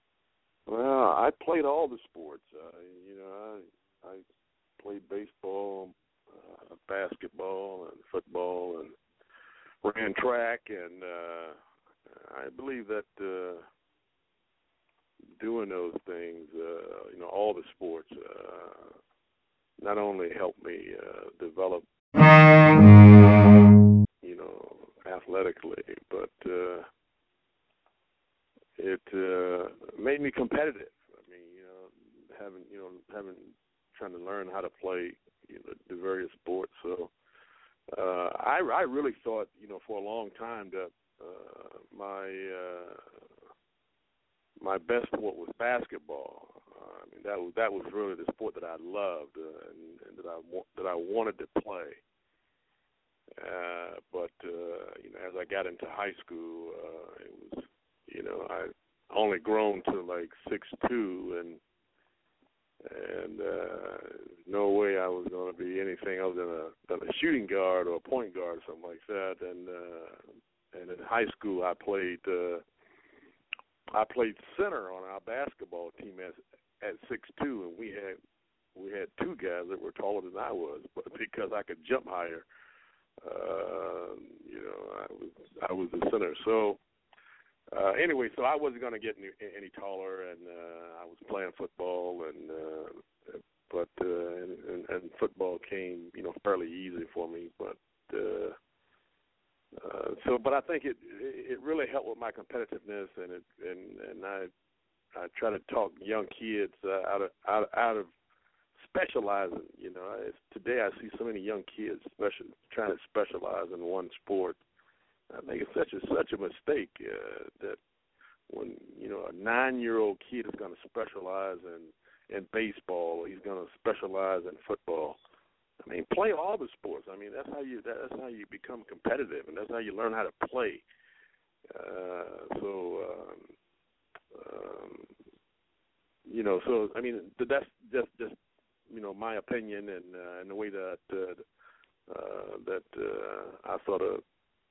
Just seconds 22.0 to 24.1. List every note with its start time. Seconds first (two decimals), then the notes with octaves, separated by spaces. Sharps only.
22.17 D#3
22.77 G#2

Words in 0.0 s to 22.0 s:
Well, I played all the sports. Uh, you know, I I played baseball, uh, basketball, and football, and ran track, and uh, I believe that uh, doing those things, uh, you know, all the sports, uh, not only helped me uh, develop,